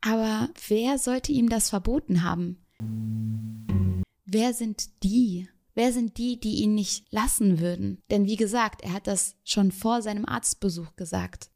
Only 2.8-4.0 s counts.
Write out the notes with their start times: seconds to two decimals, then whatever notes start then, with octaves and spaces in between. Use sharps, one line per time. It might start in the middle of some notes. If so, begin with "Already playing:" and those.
Already playing: A2
3.69 F#2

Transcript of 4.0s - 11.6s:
Wer sind die? Wer sind die, die ihn nicht lassen würden? Denn wie gesagt, er hat das schon vor seinem Arztbesuch gesagt.